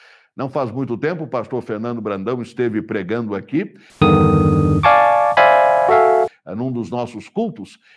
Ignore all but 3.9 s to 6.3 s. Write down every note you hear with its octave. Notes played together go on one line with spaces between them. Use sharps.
E2 G2 D3 D#3 D#6
D5 F5 G#5 A5 C#6 D6
C5 D5 E5 F5 G#5 B5
F#4 A4 E5 F5 G#5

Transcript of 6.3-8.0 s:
eh, num dos nossos cultos,